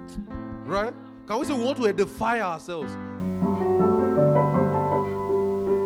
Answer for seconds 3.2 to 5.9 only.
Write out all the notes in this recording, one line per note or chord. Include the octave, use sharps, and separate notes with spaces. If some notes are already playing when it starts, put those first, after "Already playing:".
Already playing: F#2
G2
F#4
G2 A3 A4
C4 C5
D3 D4 D5
B4 B5
G2 C5 C6
A4 A5
G3 B4 B5
G3
G3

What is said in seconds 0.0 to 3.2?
Right? Can we say we want to edify ourselves?